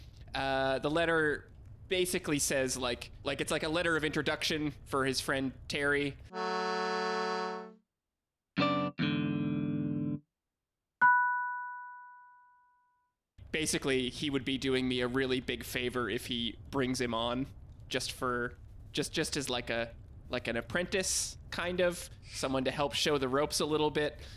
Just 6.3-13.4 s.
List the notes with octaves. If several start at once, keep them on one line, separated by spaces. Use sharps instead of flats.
F#3 A3
F#2 C#3 B3 D4 D5
E2 G#2 D3
B5 F#6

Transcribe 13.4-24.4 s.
Basically, he would be doing me a really big favor if he brings him on just for just just as like a like an apprentice kind of someone to help show the ropes a little bit